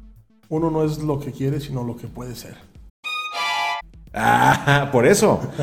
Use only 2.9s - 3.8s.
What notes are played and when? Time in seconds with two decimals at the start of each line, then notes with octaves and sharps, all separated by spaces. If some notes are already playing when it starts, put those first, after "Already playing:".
3.05 D#6
3.33 D5 F5 G#5 A5 B5 D6